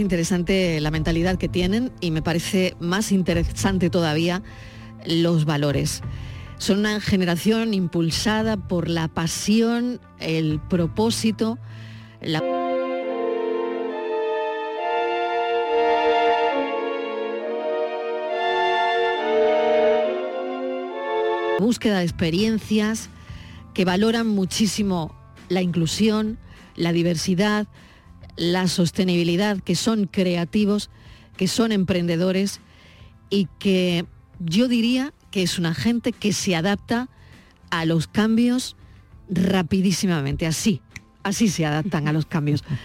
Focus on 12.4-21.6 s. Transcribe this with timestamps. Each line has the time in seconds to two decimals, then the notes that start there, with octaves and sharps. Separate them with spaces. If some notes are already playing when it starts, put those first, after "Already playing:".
Already playing: C4 F4 C5
13.06 A3 C4 F4 A#4
13.93 D#4 A4 D#5 A5
14.81 F4 A#4 F5 A5
15.69 D#4 A#4 F5 A5
16.56 A3 C#4 F4 A#4 C#5
17.45 A#3 D#4 F#4 A#4 D#5
18.32 F#4 A#4 F5 A5
19.19 A#3 D#4 A4 D#5 F#5
20.07 C4 F#4 C5 F5
20.95 F4 A4 C#5 A5